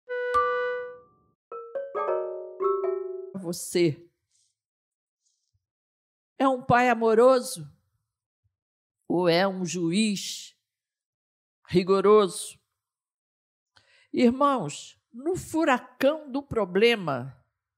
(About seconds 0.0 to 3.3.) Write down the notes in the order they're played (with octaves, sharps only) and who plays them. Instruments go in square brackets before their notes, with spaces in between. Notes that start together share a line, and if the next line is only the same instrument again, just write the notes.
[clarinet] B4
[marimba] D6
[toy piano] A#4
C#5
G#4 A4 D5 G5 A5 D6
F#4 A#4 C#5 D#5 G#5 A#5
F#4 G4 E6
F#4 E5 G#5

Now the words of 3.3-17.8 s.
você? É um pai amoroso? Ou é um juiz rigoroso? Irmãos, no furacão do problema,